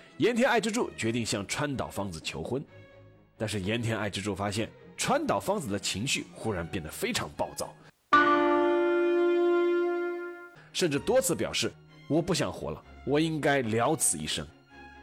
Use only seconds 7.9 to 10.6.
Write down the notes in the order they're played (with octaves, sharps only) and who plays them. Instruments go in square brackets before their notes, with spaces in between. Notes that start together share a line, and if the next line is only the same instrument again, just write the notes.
[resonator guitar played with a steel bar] D4 [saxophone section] F4 [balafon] D6 [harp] F#6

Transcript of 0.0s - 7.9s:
盐田爱之助决定向川岛芳子求婚，但是盐田爱之助发现川岛芳子的情绪忽然变得非常暴躁，